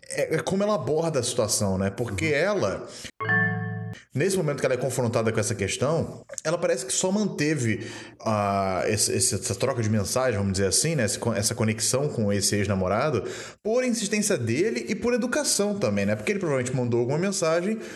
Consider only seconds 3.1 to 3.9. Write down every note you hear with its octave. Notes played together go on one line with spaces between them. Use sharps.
A2 E3 F#3